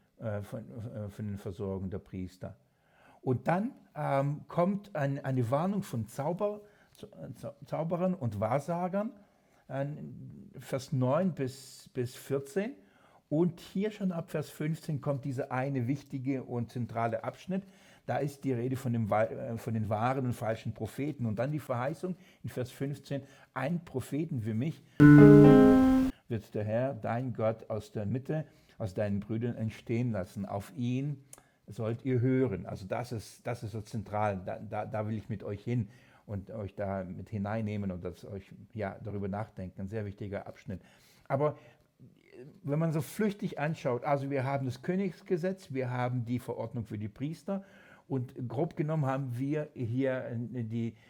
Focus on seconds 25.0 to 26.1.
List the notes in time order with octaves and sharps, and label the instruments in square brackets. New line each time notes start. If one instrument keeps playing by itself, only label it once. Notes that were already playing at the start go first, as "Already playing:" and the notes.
Already playing: [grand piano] D3
G#3
C4